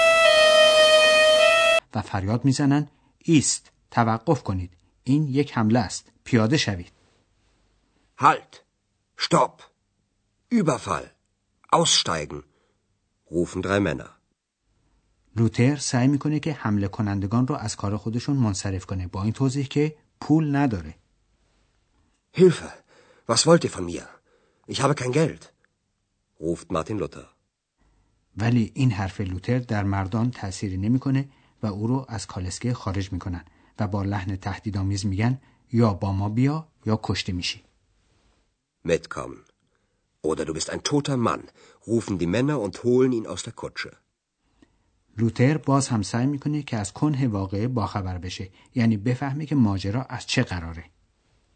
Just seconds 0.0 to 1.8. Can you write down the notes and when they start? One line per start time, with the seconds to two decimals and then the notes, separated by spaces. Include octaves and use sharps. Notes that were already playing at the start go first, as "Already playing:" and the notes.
Already playing: E5
0.24 D#5
1.38 E5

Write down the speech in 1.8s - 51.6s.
و فریاد می‌زنن ایست توقف کنید این یک حمله است پیاده شوید Halt! Stopp! Überfall! Aussteigen! rufen drei Männer. لوتر سعی می‌کنه که حمله کنندگان رو از کار خودشون منصرف کنه با این توضیح که پول نداره Hilfe! Was wollt ihr von mir? Ich habe kein Geld, ruft Martin Luther. ولی این حرف لوتر در مردان تأثیری نمی‌کنه و او رو از کالسکه خارج می‌کنن و با لحن تهدیدآمیز میگن یا با ما بیا یا کشته میشی Mitkommen. oder du bist ein toter Mann, rufen die Männer und holen ihn aus der Kutsche. لوتر باز هم سعی می‌کنه که از کنه واقعه باخبر بشه. یعنی بفهمه که ماجرا از چه قراره.